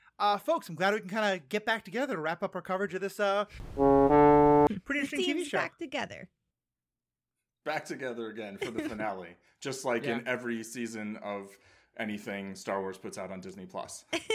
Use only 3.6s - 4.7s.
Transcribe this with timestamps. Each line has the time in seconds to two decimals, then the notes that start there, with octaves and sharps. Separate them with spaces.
3.79 C#3
4.10 D3